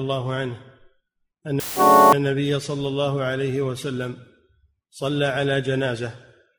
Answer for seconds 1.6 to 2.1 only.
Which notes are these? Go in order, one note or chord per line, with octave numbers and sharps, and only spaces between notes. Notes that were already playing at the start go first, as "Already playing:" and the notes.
C#3 F#3 A3 D4 F#4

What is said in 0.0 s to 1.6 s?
الله عنه أن